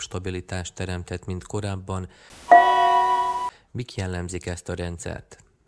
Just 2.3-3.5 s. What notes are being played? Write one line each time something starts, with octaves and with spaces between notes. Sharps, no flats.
F#4 F5 B5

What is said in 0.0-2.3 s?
stabilitást teremtett, mint korábban.